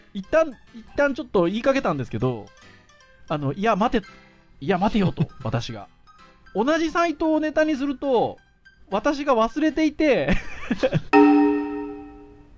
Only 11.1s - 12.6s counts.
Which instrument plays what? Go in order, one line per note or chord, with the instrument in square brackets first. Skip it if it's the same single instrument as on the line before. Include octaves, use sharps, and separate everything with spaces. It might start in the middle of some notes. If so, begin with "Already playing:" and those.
[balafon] D4 G#4 G5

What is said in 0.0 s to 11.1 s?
一旦、一旦ちょっと言いかけたんですけど、あの、いや、待て、いや、待てよと、 私が。同じサイトをネタにすると、私が忘れていて、